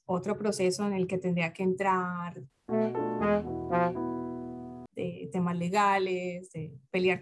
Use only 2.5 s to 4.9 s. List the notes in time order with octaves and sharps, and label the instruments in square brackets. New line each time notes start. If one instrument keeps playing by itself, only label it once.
[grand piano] B2 [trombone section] A3
[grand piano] A3 D4 F4 A4
[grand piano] E2 [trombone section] G#3
[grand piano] B2 B3 E4
[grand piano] B2 [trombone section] F3
[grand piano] B3 E4